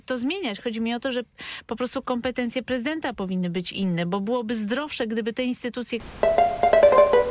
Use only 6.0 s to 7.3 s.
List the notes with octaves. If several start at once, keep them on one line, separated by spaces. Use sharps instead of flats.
E5
F5
F5
E5
D5
C5
D5
B4